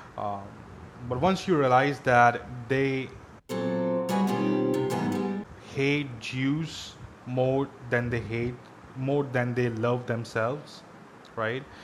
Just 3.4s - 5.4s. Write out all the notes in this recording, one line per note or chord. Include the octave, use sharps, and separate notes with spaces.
A#2 F#3 C4 A4
G3 F#4 G#4 B4 D#5
B2 D#3 C4 C#4 F4 G4
C3
G#2 E3 G3 G#3 B3 D#5
G3 G#3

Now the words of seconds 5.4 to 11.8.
hate Jews more than they hate, more than they love themselves, right?